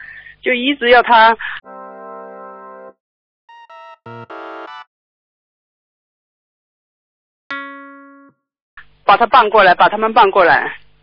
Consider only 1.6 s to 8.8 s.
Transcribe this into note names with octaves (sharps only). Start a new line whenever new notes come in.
G3 C4 A#4 C5 E5
A#5
E5 A#5
A#2 A#4 E5
E4 G4 A4 C#5 D#5 F5
F#5 A5 B5 D6 E6
C#4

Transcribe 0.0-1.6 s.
就一直要她